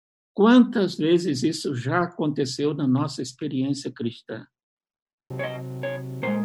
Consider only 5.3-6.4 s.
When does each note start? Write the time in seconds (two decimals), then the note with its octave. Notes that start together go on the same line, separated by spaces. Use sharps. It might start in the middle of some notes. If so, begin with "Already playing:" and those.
Already playing: C3 F#3
5.39 C#5
5.44 D#5
5.83 C#5
6.23 A#2 G#3 C5